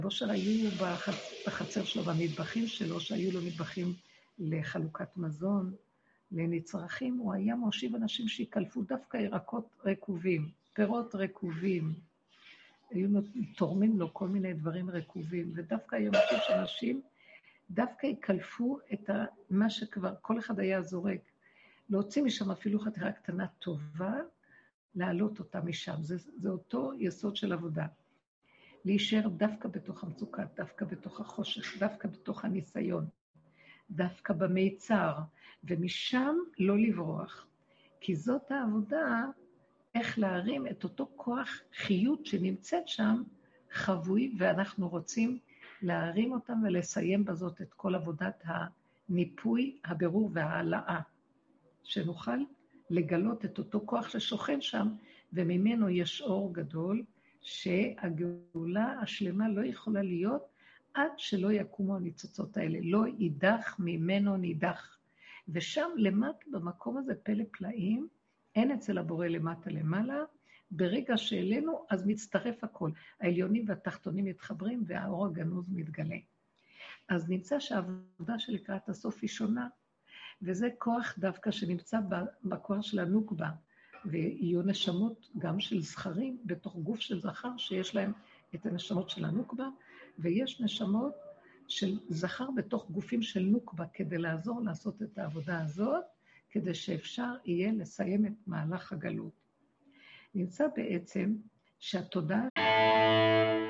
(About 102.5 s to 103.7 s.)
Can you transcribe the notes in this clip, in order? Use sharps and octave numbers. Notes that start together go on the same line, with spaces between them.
E4 A4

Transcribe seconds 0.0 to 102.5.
אושר היו בחצר שלו, במטבחים שלו, שהיו לו מטבחים לחלוקת מזון, לנצרכים, הוא היה מושיב אנשים שיקלפו דווקא ירקות רקובים, פירות רקובים, היו תורמים לו כל מיני דברים רקובים, ודווקא היום יש אנשים דווקא יקלפו את מה שכבר כל אחד היה זורק. להוציא משם אפילו חתיכה קטנה טובה, להעלות אותה משם. זה, זה אותו יסוד של עבודה. להישאר דווקא בתוך המצוקה, דווקא בתוך החושך, דווקא בתוך הניסיון, דווקא במיצר, ומשם לא לברוח. כי זאת העבודה, איך להרים את אותו כוח חיות שנמצאת שם, חבוי, ואנחנו רוצים להרים אותם ולסיים בזאת את כל עבודת הניפוי, הבירור וההעלאה. שנוכל לגלות את אותו כוח ששוכן שם, וממנו יש אור גדול, שהגאולה השלמה לא יכולה להיות עד שלא יקומו הניצוצות האלה. לא יידח ממנו נידח. ושם למטה, במקום הזה, פלא פלאים, אין אצל הבורא למטה למעלה. ברגע שהעלינו, אז מצטרף הכל. העליונים והתחתונים מתחברים והאור הגנוז מתגלה. אז נמצא שהעבודה שלקראת הסוף היא שונה, וזה כוח דווקא שנמצא בכוח של הנוקבה, ויהיו נשמות גם של זכרים בתוך גוף של זכר, שיש להם את הנשמות של הנוקבה, ויש נשמות של זכר בתוך גופים של נוקבה, כדי לעזור לעשות את העבודה הזאת, כדי שאפשר יהיה לסיים את מהלך הגלות. נמצא בעצם שהתודעה